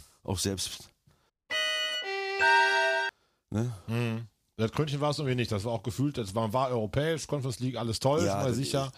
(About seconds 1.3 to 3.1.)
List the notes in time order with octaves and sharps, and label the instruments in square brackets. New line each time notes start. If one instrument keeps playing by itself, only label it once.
[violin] D#5 F#6 [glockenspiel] B6
[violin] G4
[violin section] E5 A#5 [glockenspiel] F#6 G6 E7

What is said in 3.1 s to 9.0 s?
ne? Das Krönchen war es irgendwie nicht. Das war auch gefühlt, das war, war europäisch, Conference League, alles toll, ist mal sicher.